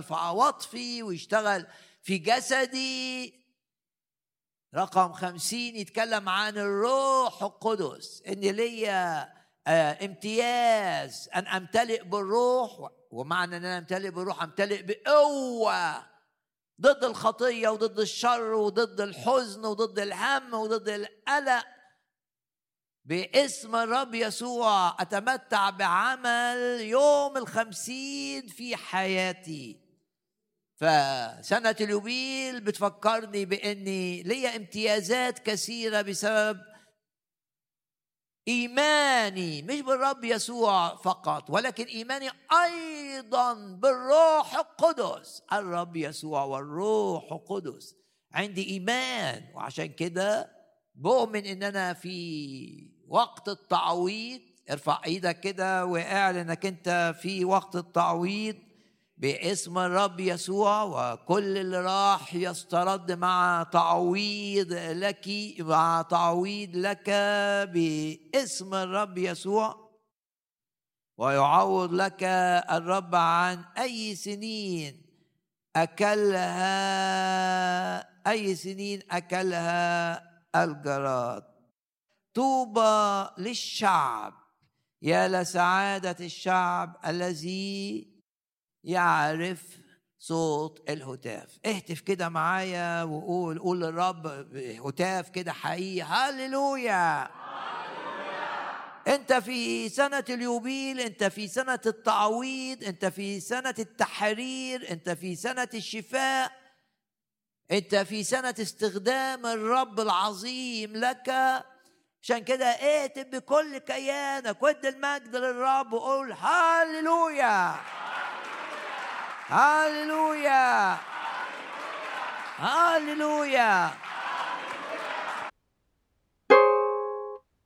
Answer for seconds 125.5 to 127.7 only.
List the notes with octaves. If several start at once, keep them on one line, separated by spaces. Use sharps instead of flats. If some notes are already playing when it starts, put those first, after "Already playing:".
G#4 C5 C#5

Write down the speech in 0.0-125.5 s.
في عواطفي ويشتغل في جسدي. رقم خمسين يتكلم عن الروح القدس إن ليا آه، امتياز أن أمتلئ بالروح. ومعنى إن أنا أمتلئ بالروح أمتلئ بقوة. ضد الخطية وضد الشر وضد الحزن وضد الهم وضد القلق. باسم الرب يسوع أتمتع بعمل يوم الخمسين في حياتي. فسنة اليوبيل بتفكرني بأني ليا امتيازات كثيرة بسبب إيماني مش بالرب يسوع فقط ولكن إيماني أيضا بالروح القدس. الرب يسوع والروح القدس. عندي إيمان وعشان كده بؤمن إن أنا في وقت التعويض. ارفع إيدك كده واعلن إنك أنت في وقت التعويض. باسم الرب يسوع وكل اللي راح يسترد مع تعويض لك مع تعويض لك باسم الرب يسوع. ويعوض لك الرب عن أي سنين أكلها أي سنين أكلها الجراد. طوبى للشعب يا لسعادة الشعب الذي يعرف صوت الهتاف. اهتف كده معايا وقول قول للرب هتاف كده حقيقي. هللويا. انت في سنة اليوبيل انت في سنة التعويض انت في سنة التحرير انت في سنة الشفاء انت في سنة استخدام الرب العظيم لك. عشان كده اهتف بكل كيانك ودي المجد للرب وقول هللويا. هللويا هللويا